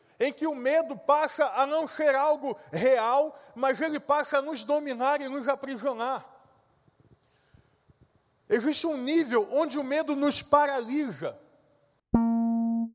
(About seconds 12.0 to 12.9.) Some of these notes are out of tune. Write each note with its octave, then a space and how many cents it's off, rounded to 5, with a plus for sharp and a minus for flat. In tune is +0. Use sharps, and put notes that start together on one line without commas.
A#3 -25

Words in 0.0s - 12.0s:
em que o medo passa a não ser algo real, mas ele passa a nos dominar e nos aprisionar. Existe um nível onde o medo nos paralisa,